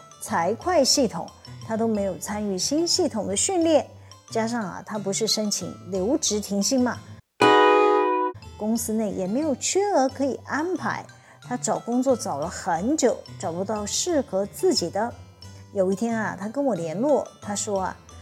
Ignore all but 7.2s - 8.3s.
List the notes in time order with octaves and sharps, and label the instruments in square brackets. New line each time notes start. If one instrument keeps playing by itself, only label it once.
[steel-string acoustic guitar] D#4 F#4 [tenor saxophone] G#4 [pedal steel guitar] B4